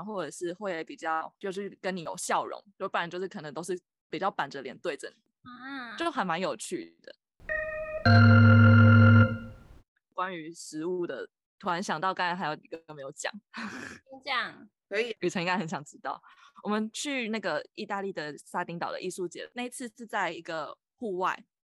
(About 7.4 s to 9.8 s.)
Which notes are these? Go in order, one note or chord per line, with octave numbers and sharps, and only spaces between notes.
D#5
G#2 A#3 C5 F6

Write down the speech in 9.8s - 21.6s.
关于食物的，突然想到刚才还有一个没有讲，这样可以，雨辰应该很想知道。我们去那个意大利的萨丁岛的艺术节，那一次是在一个户外